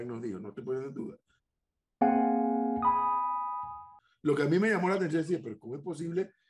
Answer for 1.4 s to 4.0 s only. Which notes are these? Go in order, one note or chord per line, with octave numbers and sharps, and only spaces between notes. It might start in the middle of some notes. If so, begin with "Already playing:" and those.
A#3 C4 G#4 F5 F#5 G#5
G#5 B5 D#6